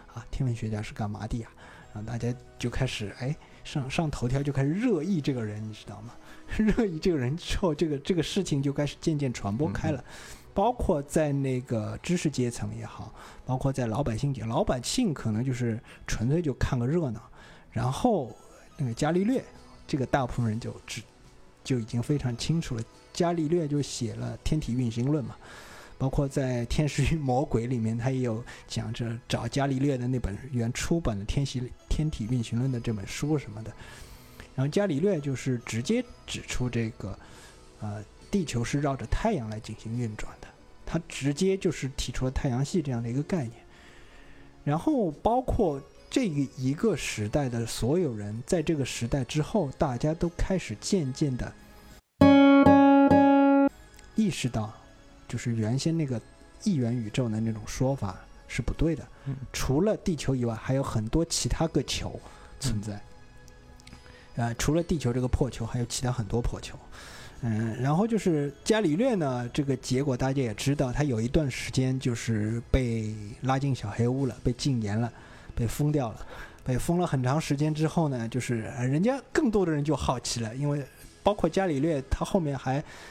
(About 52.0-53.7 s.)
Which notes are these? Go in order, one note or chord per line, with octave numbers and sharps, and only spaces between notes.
C#4
C#4
C#4